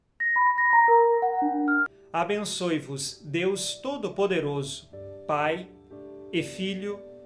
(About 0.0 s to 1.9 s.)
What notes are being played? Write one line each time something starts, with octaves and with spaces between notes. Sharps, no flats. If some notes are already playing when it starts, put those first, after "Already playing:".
A#6
B5
A#6
A#5
A#4
F#5
D4
F6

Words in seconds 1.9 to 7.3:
Abençoe-vos Deus Todo-Poderoso, Pai e Filho